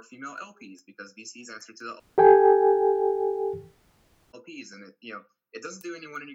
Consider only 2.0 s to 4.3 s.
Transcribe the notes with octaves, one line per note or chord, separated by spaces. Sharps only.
G4 A4 G5 G#5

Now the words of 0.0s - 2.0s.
female LPs because VCs answer to the